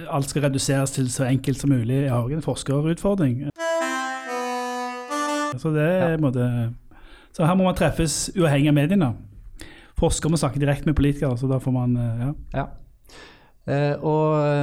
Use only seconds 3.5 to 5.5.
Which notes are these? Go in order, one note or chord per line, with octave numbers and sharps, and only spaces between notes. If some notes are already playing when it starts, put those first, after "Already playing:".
E4
C4
B3
D4
D4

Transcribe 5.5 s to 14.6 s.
Så, det ja. måtte, så her må man treffes uavhengig av mediene forsker må snakke direkte med politikere, så da får man eh, Ja. ja. Uh, og,